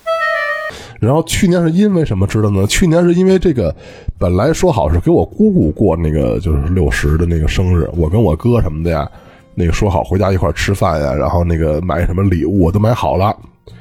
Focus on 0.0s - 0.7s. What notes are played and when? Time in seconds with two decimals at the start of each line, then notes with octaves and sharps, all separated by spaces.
0.07 E5
0.20 D#5
0.34 D5
0.47 D#5